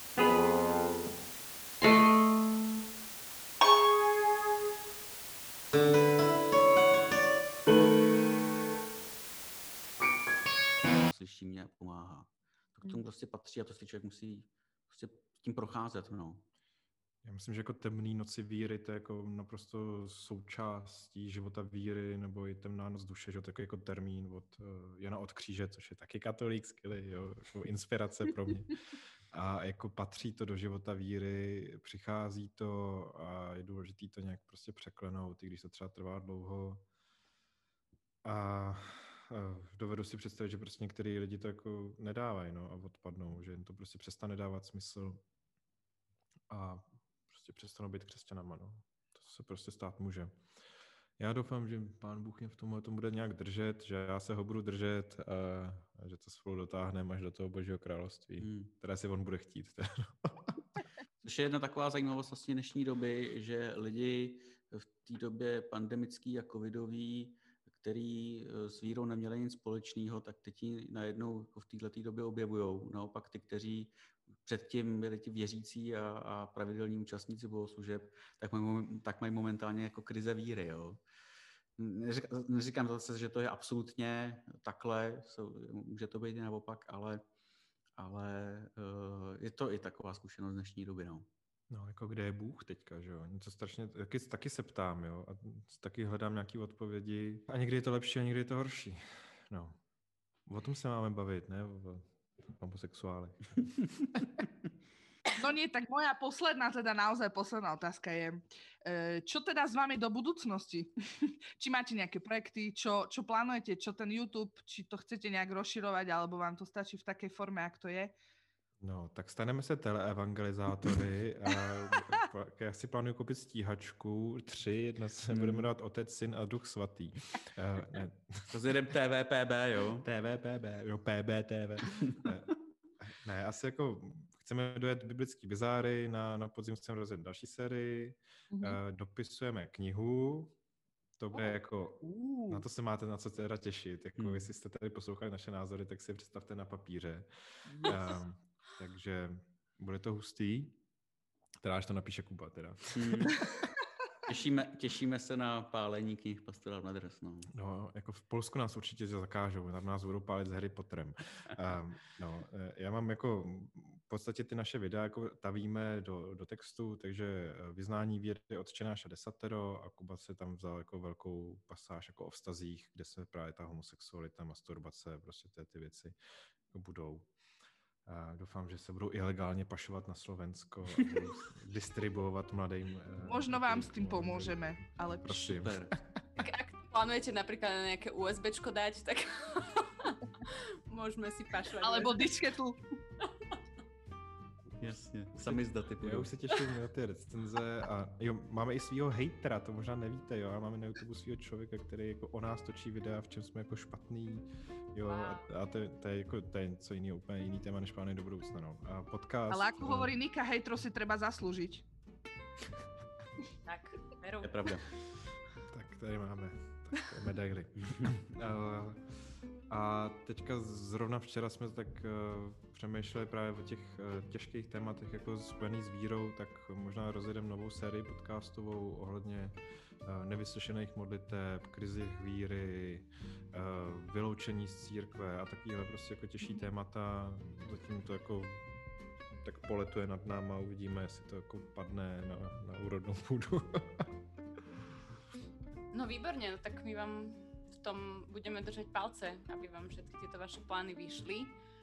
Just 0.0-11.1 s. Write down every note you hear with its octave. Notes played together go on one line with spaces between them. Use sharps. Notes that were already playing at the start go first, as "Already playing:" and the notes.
F2 B3 G#4 B4
A3 D#5 C6
G#4 C#6
D3
B4
E4
C#5
F#5
C#5
D5
D#3 A3 B4 F#7
D6 C#7 D7
G#6
C#5
F2 E3 B3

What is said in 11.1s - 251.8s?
slyší mě a pomáhá. To k tomu hmm. prostě patří a to si člověk musí prostě tím procházet. No. Já myslím, že jako temný noci víry, to je jako naprosto součástí života víry, nebo i temná noc duše, že to je jako termín od uh, Jana od kříže, což je taky katolík, skvělý, jo, jako inspirace pro mě. A jako patří to do života víry, přichází to a je důležité to nějak prostě překlenout, i když to třeba trvá dlouho. A dovedu si představit, že prostě některý lidi to jako nedávají no, a odpadnou, že jim to prostě přestane dávat smysl a prostě přestanou být křesťanama. No. To se prostě stát může. Já doufám, že pán Bůh mě v tomhle tom bude nějak držet, že já se ho budu držet a, a že to spolu dotáhneme až do toho božího království, hmm. které si on bude chtít. Což je jedna taková zajímavost vlastně dnešní doby, že lidi v té době pandemický a covidový který eh, s vírou neměli nic společného, tak teď ji najednou jako v této době objevují. Naopak ty, kteří předtím byli ti věřící a, a pravidelní účastníci bohoslužeb, tak mají, tak mají momentálně jako krize víry. Jo. Neříkám zase, že to je absolutně takhle, může to být i naopak, ale, ale eh, je to i taková zkušenost dnešní doby. No. No, jako kde je Bůh teďka, že jo? Něco strašně, taky, taky se ptám, jo? A taky hledám nějaké odpovědi. A někdy je to lepší a někdy je to horší. No. O tom se máme bavit, ne? O homosexuálech. No nie, tak moja posledná, teda naozaj posledná otázka je, čo teda s vami do budúcnosti? či máte nejaké projekty, čo, čo plánujete, čo ten YouTube, či to chcete nejak rozširovať, alebo vám to stačí v takej forme, jak to je? No, tak staneme se teleevangelizátory. a, já si plánuju koupit stíhačku, tři, jedna se bude jmenovat Otec, Syn a Duch Svatý. Uh, ne. To zjedem TVPB, jo? TVPB, jo, PBTV. ne, ne, asi jako chceme dojet biblický bizáry, na, na podzim chceme rozjet další sérii, mm-hmm. uh, dopisujeme knihu, to bude oh. jako, uh. na to se máte na co teda těšit. Jako, hmm. jestli jste tady poslouchali naše názory, tak si je představte na papíře. Yes. Um, takže bude to hustý. Teda až to napíše Kuba teda. Hmm. Těšíme, těšíme se na pálení knih Pastora na no. no. jako v Polsku nás určitě zakážou, tam nás budou pálit s Harry Potterem. Um, no, já mám jako v podstatě ty naše videa jako tavíme do, do textu, takže vyznání víry odčenáš a desatero a Kuba se tam vzal jako velkou pasáž jako o vztazích, kde se právě ta homosexualita, masturbace, prostě ty, ty věci budou. A doufám, že se budou ilegálně pašovat na Slovensko a distribuovat mladým. eh, Možno vám s mladým tým pomôžeme, ale Prosím. Super. Tak ak plánujete napríklad na nejaké USBčko dať, tak môžeme si pašovať. alebo disketu. Jasně, sami zda ty Já už se těším na ty recenze a jo, máme i svého hejtera, to možná nevíte, jo, ale máme na YouTube svého člověka, který jako o nás točí videa, v čem jsme jako špatný, jo, a, a to, to, je jako, to je něco jiného, úplně jiný téma, než plány do budoucna, no. A podcast... Ale ako eh, hovorí Nika, hejtro si treba zaslúžiť. Tak, veru. Je pravda. Tak tady máme tak, medaily. a, a teďka zrovna včera jsme tak uh, přemýšleli právě o těch uh, těžkých tématech jako spojený s vírou, tak možná rozjedeme novou sérii podcastovou ohledně uh, nevyslyšených modliteb, krizi víry, uh, vyloučení z církve a takovýhle prostě jako těžší témata. Zatím to jako tak poletuje nad náma, uvidíme, jestli to jako padne na, na úrodnou půdu. No výborne, no tak my vám tom budeme držať palce, aby vám všetky tieto vaše plány vyšli.